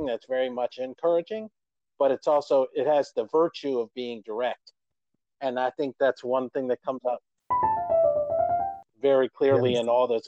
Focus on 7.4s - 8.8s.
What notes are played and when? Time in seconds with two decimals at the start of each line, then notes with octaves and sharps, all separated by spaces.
7.50 B5
7.63 A5
7.77 F5
7.90 E5
8.03 D5
8.15 D5
8.30 E5
8.39 F5
8.49 F5
8.59 G5